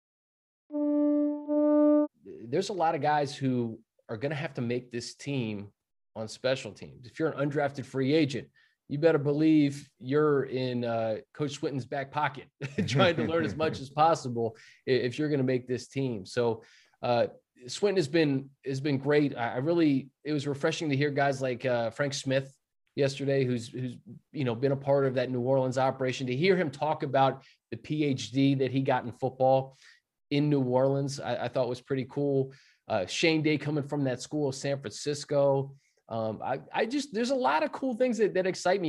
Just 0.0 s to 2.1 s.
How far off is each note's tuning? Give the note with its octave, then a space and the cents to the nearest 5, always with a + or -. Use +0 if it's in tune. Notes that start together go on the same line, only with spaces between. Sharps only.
D4 +0
D4 +25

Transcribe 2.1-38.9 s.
there's a lot of guys who are going to have to make this team on special teams. If you're an undrafted free agent, you better believe you're in uh, Coach Swinton's back pocket, trying to learn as much as possible if you're going to make this team. So uh, Swinton has been has been great. I, really it was refreshing to hear guys like uh, Frank Smith yesterday, who's who's you know been a part of that New Orleans operation. To hear him talk about the PhD that he got in football in New Orleans, I, I thought was pretty cool. Uh, Shane Day coming from that school of San Francisco. Um, I, I just there's a lot of cool things that, that excite me.